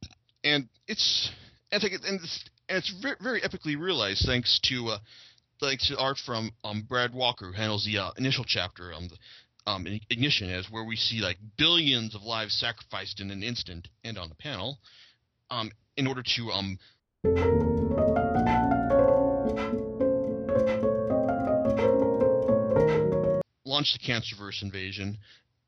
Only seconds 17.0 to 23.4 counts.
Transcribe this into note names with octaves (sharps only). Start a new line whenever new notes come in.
F1 A4
A#4
D#2
A#4
A3
C#5
D#5
A3
F5
A#1 F#5
A5
F#5
C#4
F5
C#4 C#5
C5
C#5
C#4
A3
A3
C#4 C5
A3
C#5
A2 C5
A3 C#5
C4 D#5
F5
C4
D#5
A2 C#5
A#4
C5
C#4
A#4
A3 C5
A2 C#5
C5
D#3 A#4
A#4
F#3
C#5
C#5